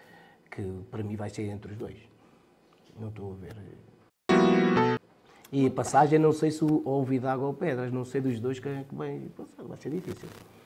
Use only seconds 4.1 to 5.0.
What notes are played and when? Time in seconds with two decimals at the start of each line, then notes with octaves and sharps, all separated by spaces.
4.29 F3 G3 A#3 B3 E4 F#4
4.76 B2 A4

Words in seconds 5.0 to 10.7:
E a passagem, não sei se houve água ou pedras, não sei dos dois que, é que vai passar, vai ser difícil.